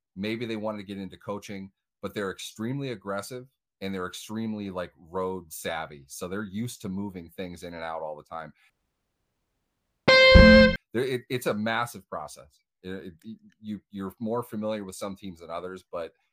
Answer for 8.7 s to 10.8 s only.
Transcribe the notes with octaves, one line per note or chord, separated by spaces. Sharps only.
C5
F3 A3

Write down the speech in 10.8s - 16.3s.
It, it's a massive process. It, it, you you're more familiar with some teams than others, but